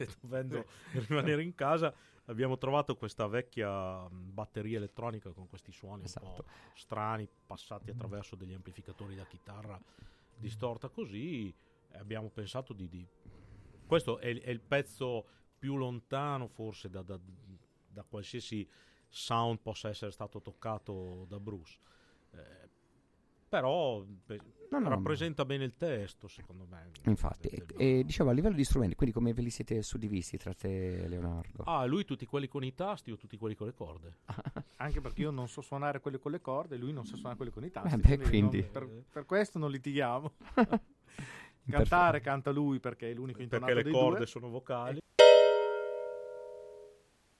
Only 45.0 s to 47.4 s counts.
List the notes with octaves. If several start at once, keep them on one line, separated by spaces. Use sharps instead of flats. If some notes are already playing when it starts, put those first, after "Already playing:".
G#4 B4 D5 D#5 A#5 F6